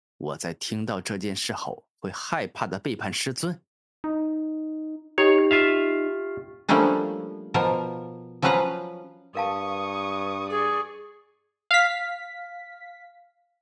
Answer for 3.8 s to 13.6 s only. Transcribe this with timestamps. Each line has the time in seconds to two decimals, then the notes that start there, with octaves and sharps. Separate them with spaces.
4.04 D#4
5.18 D#4 G4 C#5
5.51 F4 E5 F5
6.69 F3 G3 A3 A#3 C#4 D4
7.54 B2 F3 A#4
8.42 F3 F#3 C#4 B4 F5 A#5
9.35 G2 A#4 F5 A5 C#6 D#6
10.50 G#4 D5 C#6
11.71 F5 B6